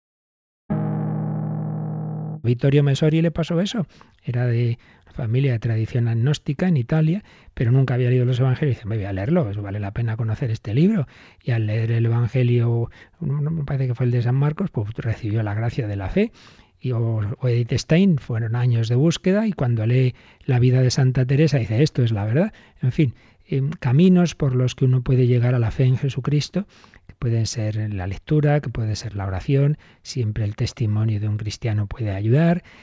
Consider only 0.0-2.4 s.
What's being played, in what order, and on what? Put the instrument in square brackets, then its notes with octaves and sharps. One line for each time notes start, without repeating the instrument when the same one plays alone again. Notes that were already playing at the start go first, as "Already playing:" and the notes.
[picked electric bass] A#2 D#3 G#3